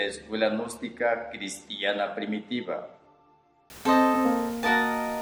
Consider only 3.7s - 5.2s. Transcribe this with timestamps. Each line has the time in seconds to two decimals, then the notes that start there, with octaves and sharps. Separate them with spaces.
3.85 C4 A4 C5 D#5
4.14 C4
4.24 A#3
4.63 A#3 F#4 A#4 D#5 A5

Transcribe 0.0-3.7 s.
escuela gnóstica cristiana primitiva,